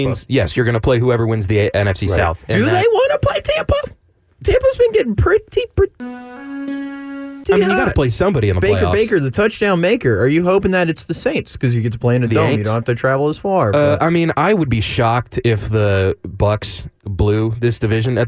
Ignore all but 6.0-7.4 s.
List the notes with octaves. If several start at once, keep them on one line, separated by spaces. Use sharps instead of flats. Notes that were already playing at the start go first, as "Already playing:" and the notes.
Already playing: B3
C#4
C#4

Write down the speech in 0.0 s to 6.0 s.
means yes, you're going to play whoever wins the A- NFC South. Do that- they want to play Tampa? Tampa's been getting pretty, pretty.